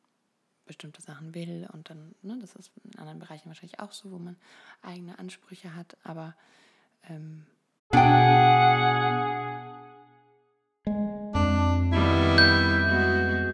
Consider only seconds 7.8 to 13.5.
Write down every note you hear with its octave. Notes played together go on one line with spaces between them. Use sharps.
B2 D4 G#4 F#5 G5
G#3
F2 D4
D#3 G3 B3 E4
G6
G#3 B3 F#4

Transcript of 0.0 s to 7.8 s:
bestimmte Sachen will und dann, ne, das ist in anderen Bereichen wahrscheinlich auch so, wo man eigene Ansprüche hat, aber ähm,